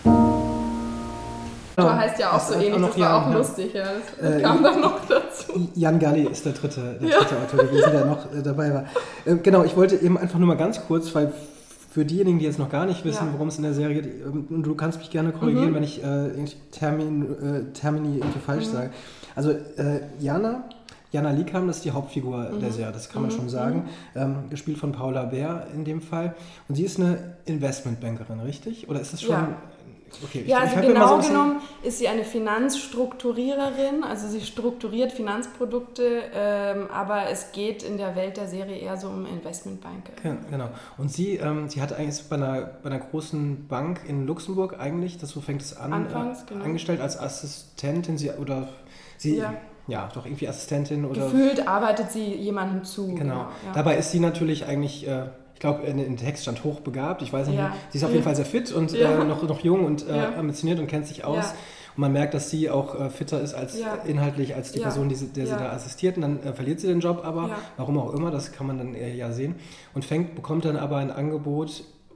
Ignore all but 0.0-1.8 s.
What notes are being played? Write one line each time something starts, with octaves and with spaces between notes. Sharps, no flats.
A#1 A#3 D#4 F5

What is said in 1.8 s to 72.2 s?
Autor, heißt ja auch so auch ähnlich. noch Das war Jan, auch ja. lustig, ja. Das Äh, kam dann noch dazu. Jan Galli ist der dritte, der dritte Autor gewesen, der noch äh, dabei war. Äh, genau, ich wollte eben einfach nur mal ganz kurz, weil für diejenigen, die jetzt noch gar nicht wissen, Ja. worum es in der Serie geht, ähm, du kannst mich gerne korrigieren, Mhm. wenn ich äh, irgendwie Termin, Termini irgendwie falsch sage. Also Jana, Jana Likam, das ist die Hauptfigur Mhm. der Serie, das kann man schon sagen. Ähm, gespielt von Paula Bär in dem Fall. Und sie ist eine Investmentbankerin, richtig? Oder ist es schon... Ja. Okay, Ja, also hab immer so genau bisschen- genommen ist sie eine Finanzstrukturiererin, also sie strukturiert Finanzprodukte, ähm, aber es geht in der Welt der Serie eher so um Investmentbanker. Ge- Genau. Und sie, ähm, sie hat eigentlich bei einer, bei einer großen Bank in Luxemburg eigentlich, das so fängt es an, Anfangs, äh, genau. angestellt als Assistentin sie, oder sie, ja. Ja. doch irgendwie Assistentin oder Gefühlt arbeitet sie jemandem zu. genau. ja. Dabei ist sie natürlich eigentlich, äh, ich glaube, in, in Text stand hochbegabt. Ich weiß nicht, Ja. mehr. sie ist auf jeden Fall sehr fit und äh, noch, noch jung und äh, ambitioniert und kennt sich aus. Und man merkt, dass sie auch äh, fitter ist als Ja. inhaltlich als die Ja. Person, die sie, der sie Ja. da assistiert. Und dann äh, verliert sie den Job aber, warum auch immer, das kann man dann äh, ja sehen. Und fängt, bekommt dann aber ein Angebot,